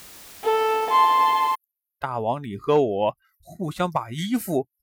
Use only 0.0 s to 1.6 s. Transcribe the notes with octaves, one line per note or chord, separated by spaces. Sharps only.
A4
A5 C6